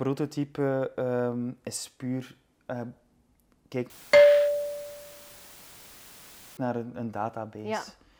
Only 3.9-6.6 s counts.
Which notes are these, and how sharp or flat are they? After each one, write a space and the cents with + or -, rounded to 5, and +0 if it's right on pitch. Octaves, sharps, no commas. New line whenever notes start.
D5 -15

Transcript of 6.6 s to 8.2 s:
naar een, een database.